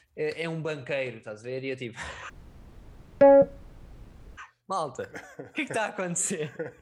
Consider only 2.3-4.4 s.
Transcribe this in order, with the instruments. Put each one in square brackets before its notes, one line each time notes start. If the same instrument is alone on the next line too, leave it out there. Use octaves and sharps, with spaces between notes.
[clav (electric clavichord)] C#4